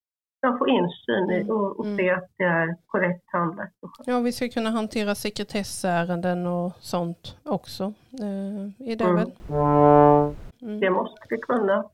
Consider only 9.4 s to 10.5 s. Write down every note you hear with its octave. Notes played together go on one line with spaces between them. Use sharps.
D3